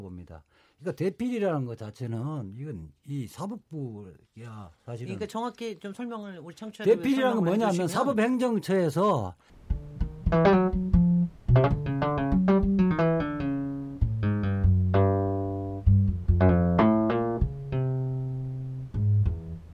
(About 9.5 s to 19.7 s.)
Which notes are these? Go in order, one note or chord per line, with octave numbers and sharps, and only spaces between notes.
D3
D#3
D#3
E3
G3
F#3
F#3
F3
B2
C3
C#3
D3
C#3
D3
C#3
F#3
G3
G3
F#3
D#3
E3
D3
C#3
A2
G#2
G2
F#2
G2
G2
F2
F2
F#2
F2
A2
A#2
C#3
C3
G#2
E2